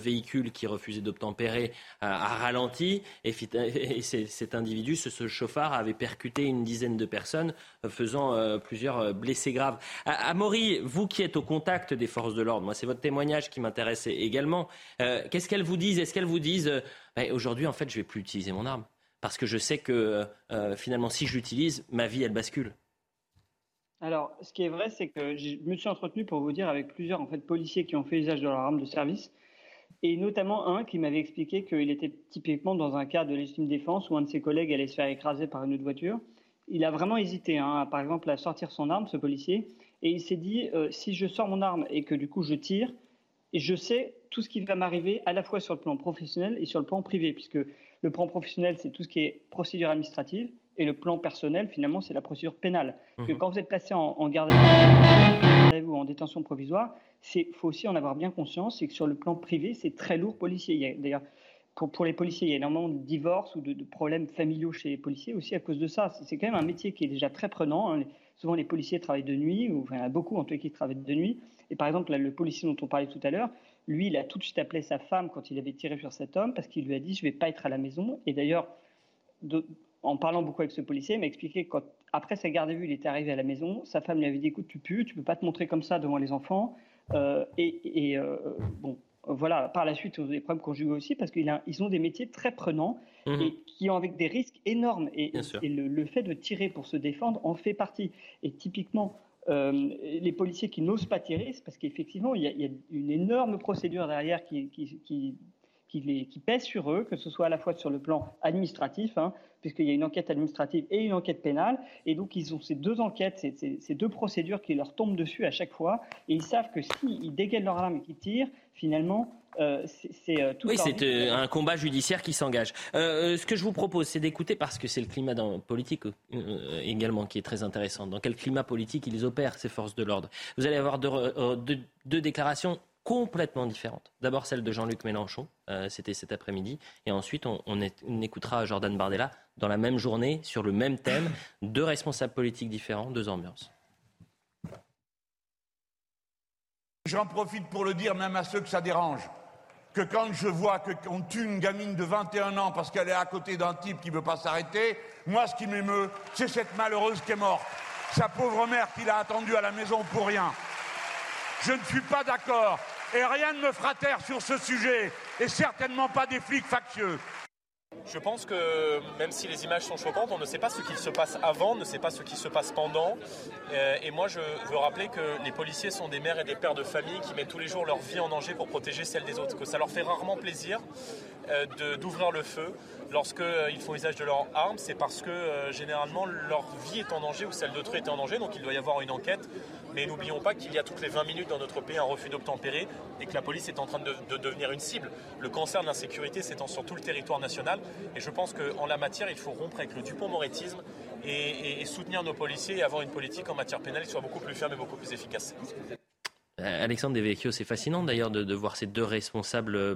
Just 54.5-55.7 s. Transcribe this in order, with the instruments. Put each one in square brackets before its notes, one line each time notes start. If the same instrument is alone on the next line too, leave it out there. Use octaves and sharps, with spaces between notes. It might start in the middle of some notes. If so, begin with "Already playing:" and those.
Already playing: [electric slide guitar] E2 C3 F3
E4
E4
G#3
C#3 F3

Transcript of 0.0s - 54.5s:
véhicule qui refusait d'obtempérer, a ralenti. Et, et cet individu, ce, ce, chauffard, avait percuté une dizaine de personnes, faisant plusieurs blessés graves. À, Vous qui êtes au contact des forces de l'ordre, moi c'est votre témoignage qui m'intéresse également. Qu'est-ce qu'elles vous disent? Est-ce qu'elles vous disent ben, aujourd'hui en fait je vais plus utiliser mon arme parce que je sais que finalement si je l'utilise, ma vie elle bascule alors, ce qui est vrai, c'est que je me suis entretenu pour vous dire avec plusieurs en fait, policiers qui ont fait usage de leur arme de service, et notamment un qui m'avait expliqué qu'il était typiquement dans un cas de légitime défense où un de ses collègues allait se faire écraser par une autre voiture. Il a vraiment hésité, hein, par exemple, à sortir son arme, ce policier, et il s'est dit euh, si je sors mon arme et que du coup je tire, et je sais tout ce qui va m'arriver à la fois sur le plan professionnel et sur le plan privé, puisque le plan professionnel, c'est tout ce qui est procédure administrative, et le plan personnel, finalement, c'est la procédure pénale. Que mhm. quand vous êtes placé en, garde